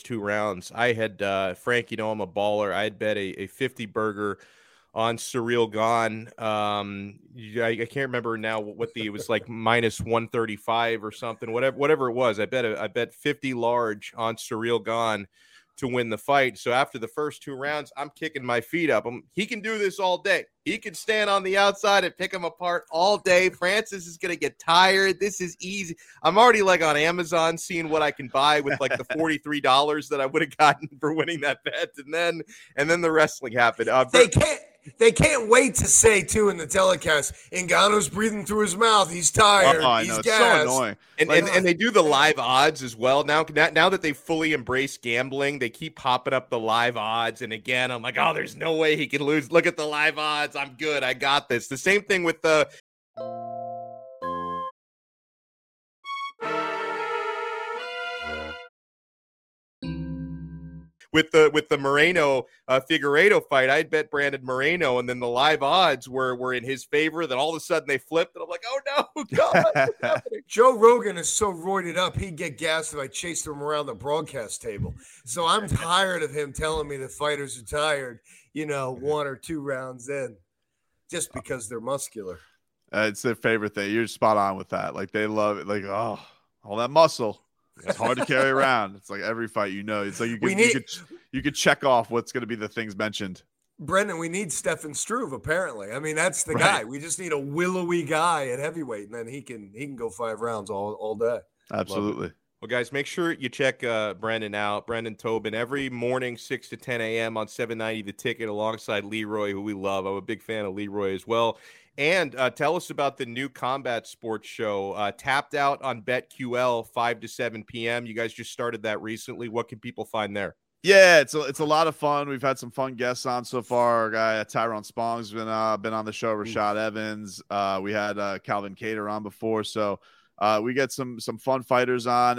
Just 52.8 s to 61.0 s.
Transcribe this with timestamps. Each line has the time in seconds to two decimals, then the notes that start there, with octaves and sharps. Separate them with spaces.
53.17 A#2 C5 E5 F5
54.22 F2 C5 C6 G#6
56.05 C#6
56.41 D#3 G3 A4 A#4 E5
56.94 G#4 E5
57.75 B4 F5
58.21 D#2
59.82 C#2 D#3 E3 C4